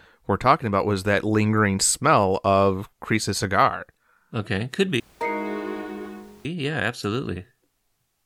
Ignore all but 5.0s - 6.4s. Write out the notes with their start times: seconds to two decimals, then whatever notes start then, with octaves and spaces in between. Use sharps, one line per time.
5.21 G#3 D#4 E4 F#4 A#4 A#5 C7 C#7